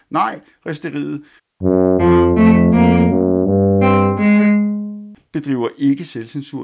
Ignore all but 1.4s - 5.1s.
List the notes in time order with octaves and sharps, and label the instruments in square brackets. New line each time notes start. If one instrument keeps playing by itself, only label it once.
[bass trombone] F#2
[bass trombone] F2 [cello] F3
[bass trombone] F2 [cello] A3
[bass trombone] F2 [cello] A#3
[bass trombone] F#2
G2
[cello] C4
G#3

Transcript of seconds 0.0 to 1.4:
Nej, resteriet